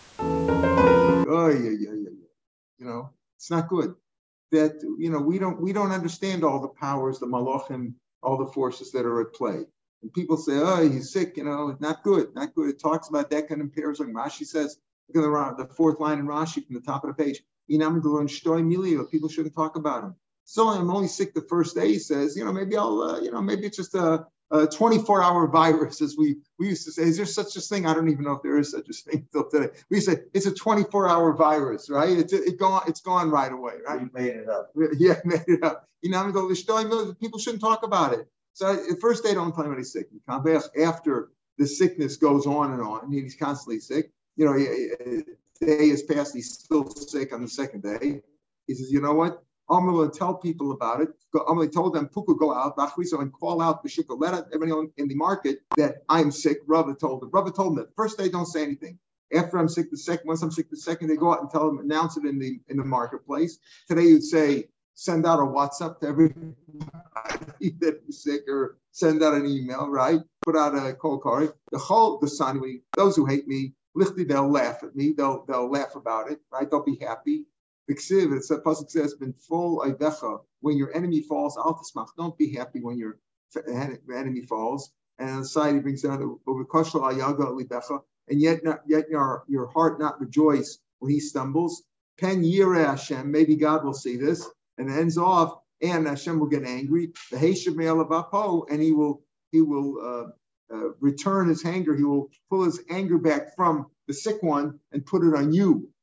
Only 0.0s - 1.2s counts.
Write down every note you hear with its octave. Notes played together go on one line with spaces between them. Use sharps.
D#2 C#3 E3 A4
F2 C#3 E3 A#4
C5
C#2 C3 F3 B4
A#4
C#3 F3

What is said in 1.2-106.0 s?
Oh, yeah, yeah, yeah, yeah. You know, it's not good. That you know, we don't we don't understand all the powers, the malachim, all the forces that are at play. And people say, oh, he's sick, you know, not good, not good. It talks about that kind of like Rashi says, look at the, the fourth line in Rashi from the top of the page. People shouldn't talk about him. So I'm only sick the first day, he says, you know, maybe I'll, uh, you know, maybe it's just a, a 24 hour virus, as we, we used to say. Is there such a thing? I don't even know if there is such a thing still today. We say it's a 24 hour virus, right? It's it gone, it's gone right away, right? We made it up. Yeah, made it up. You know, people shouldn't talk about it. So at first they don't tell him he's sick. After the sickness goes on and on, and he's constantly sick. You know, day has passed, he's still sick on the second day. He says, you know what? I'm going to tell people about it. I'm going to tell them, Puka, go out, Bachriso, and call out the shikha. Let everyone in the market that I'm sick. Rava told them. Rava told them that the first day, don't say anything. After I'm sick, the second, once I'm sick, the second, they go out and tell them, announce it in the in the marketplace. Today, you'd say, send out a WhatsApp to everybody that sick or send out an email, right? Put out a call card. The whole, the sanui, those who hate me, lichti, they'll laugh at me. They'll, they'll laugh about it, right? They'll be happy. It's a says, "Been full ivecha." When your enemy falls, al tismach. Don't be happy when your enemy falls. And on the side, he brings down the and yet, not, yet your your heart not rejoice when he stumbles. Pen yireh Hashem. Maybe God will see this and ends off, and Hashem will get angry. The Heshav Me'alabapo, and he will he will uh, uh, return his anger. He will pull his anger back from the sick one and put it on you.